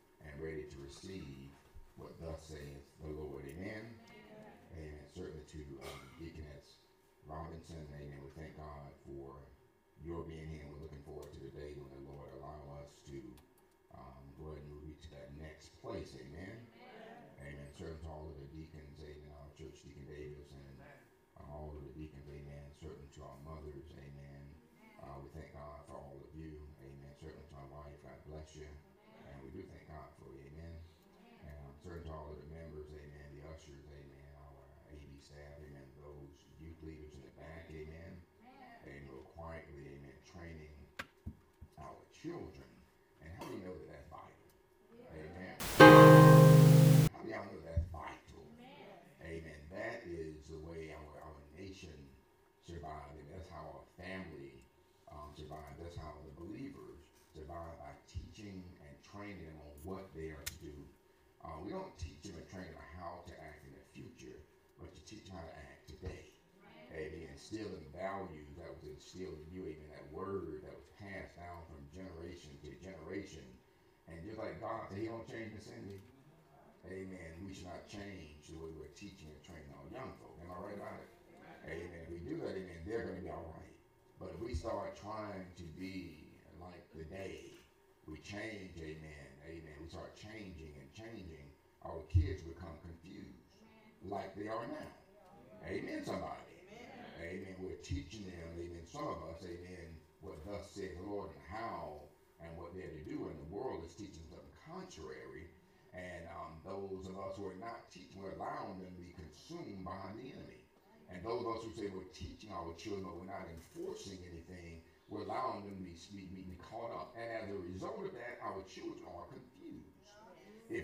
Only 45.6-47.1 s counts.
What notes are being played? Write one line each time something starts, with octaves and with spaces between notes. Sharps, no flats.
C2 D#3 D#4 G#4 C5